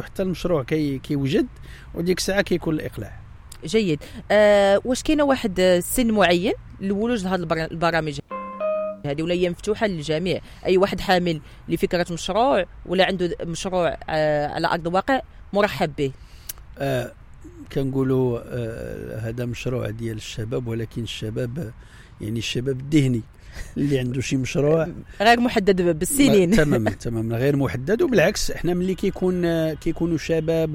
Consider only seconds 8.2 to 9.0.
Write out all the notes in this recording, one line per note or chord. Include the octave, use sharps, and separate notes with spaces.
G2 C5
G2
D#5
G2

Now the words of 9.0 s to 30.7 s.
هذه ولا هي مفتوحة للجميع؟ أي واحد حامل لفكرة مشروع ولا عنده مشروع أه على أرض الواقع مرحب به؟ أه كنقولوا آه هذا مشروع ديال الشباب ولكن الشباب يعني الشباب الذهني اللي عنده شي مشروع غير محدد بالسنين. تماما تماما غير محدد وبالعكس إحنا ملي كيكون كيكونوا شباب